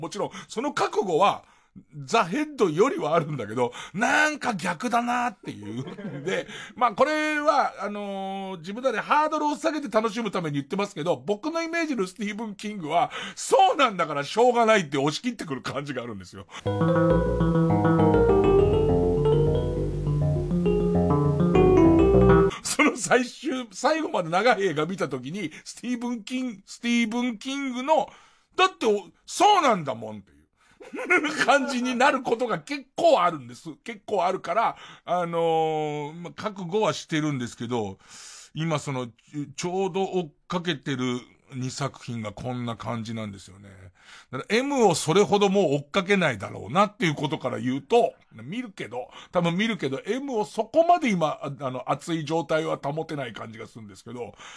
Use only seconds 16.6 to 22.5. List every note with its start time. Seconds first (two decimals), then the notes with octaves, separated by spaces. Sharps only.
16.66 G#2 B4
16.81 E3
16.88 C5
16.96 E3
17.10 A#1 B4
17.26 A#1
17.40 E3
17.55 E3
17.70 G#2
17.85 E3
17.99 G#2 A#4
18.14 A#1 A#4
18.29 G#2 G4
18.44 G1 G4
18.59 F2 G#4
18.73 G1 A4
18.88 F2
19.03 G1
19.17 D3
19.25 A4
19.32 G1 A#4
19.47 F2
19.55 B4
19.62 G1
19.77 G1
19.92 G1
20.07 D3
20.22 F2
20.36 G1
20.51 F3
20.66 G1 G#4
20.80 F3
20.95 F2
21.10 D3
21.25 F2
21.40 F3
21.55 G1 F#4
21.69 G1
21.77 E4
21.84 F2
21.99 B1 G4
22.14 B1
22.22 G4
22.29 E3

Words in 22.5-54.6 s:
その最終、最後まで長い映画見た時に、スティーブン・キング、スティーブン・キングの、だって、そうなんだもんって感じになることが結構あるんです。結構あるから、あのー、ま覚悟はしてるんですけど、今その、ちょうど追っかけてる 2作品がこんな感じなんですよね。だから M をそれほどもう追っかけないだろうなっていうことから言うと、見るけど、多分見るけど、M をそこまで今、あの、熱い状態は保てない感じがするんですけど、